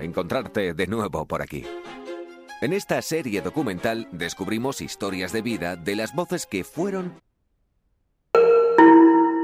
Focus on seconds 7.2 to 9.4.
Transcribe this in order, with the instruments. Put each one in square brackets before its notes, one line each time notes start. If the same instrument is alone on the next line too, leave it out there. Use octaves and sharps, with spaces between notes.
[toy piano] A#4
E4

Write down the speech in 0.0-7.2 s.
encontrarte de nuevo por aquí. En esta serie documental descubrimos historias de vida de las voces que fueron